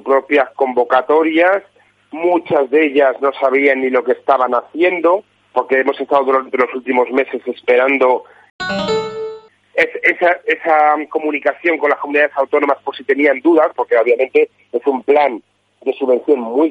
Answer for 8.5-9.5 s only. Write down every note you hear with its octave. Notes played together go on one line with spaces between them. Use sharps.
F#4
G3
D#4
A4